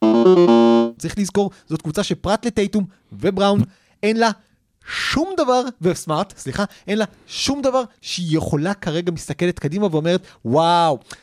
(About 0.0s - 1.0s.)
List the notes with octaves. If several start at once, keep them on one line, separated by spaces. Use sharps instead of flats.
A2
A#2
F#3
F3
A#2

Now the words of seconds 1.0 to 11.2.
צריך לזכור, זאת קבוצה שפרט לטייטום ובראון, אין לה שום דבר, וסמארט, סליחה, אין לה שום דבר שהיא יכולה כרגע מסתכלת קדימה ואומרת, וואו,